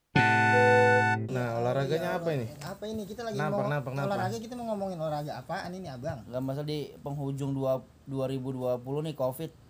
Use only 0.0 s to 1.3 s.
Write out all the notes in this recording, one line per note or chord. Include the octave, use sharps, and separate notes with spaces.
A2 C3 F#5 A5
B4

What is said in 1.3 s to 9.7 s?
Nah, olahraganya apa ini? Apa ini kita lagi Kenapa, mau kenapa? olahraga kita mau ngomongin olahraga apaan ini abang? Gak masalah di penghujung dua, 2020 nih Covid